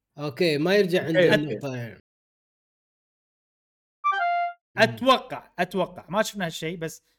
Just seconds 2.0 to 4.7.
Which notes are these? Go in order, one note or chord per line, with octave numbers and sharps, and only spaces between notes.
D6
G5
F5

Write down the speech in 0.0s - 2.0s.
okay ما يرجع عند. النقطه يعني.